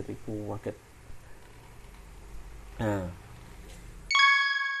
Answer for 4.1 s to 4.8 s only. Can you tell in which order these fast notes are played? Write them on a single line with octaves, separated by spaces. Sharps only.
C#7 C#6 G#6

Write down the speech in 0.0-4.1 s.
jadi kuwaget nah